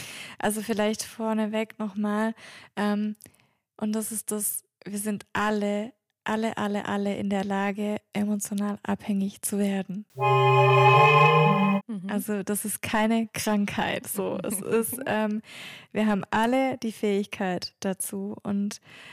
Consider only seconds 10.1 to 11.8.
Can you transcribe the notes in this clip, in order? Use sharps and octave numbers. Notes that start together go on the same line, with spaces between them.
C3 G#4 D5 G#5 C6
D3
D#3
G3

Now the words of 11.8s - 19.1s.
Mhm. Also das ist keine Krankheit. So, es ist, ähm, wir haben alle die Fähigkeit dazu und